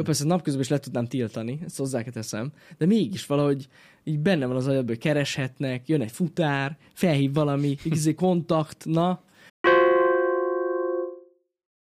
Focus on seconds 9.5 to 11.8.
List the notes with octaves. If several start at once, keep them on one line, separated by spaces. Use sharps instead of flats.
F4 F#4 C5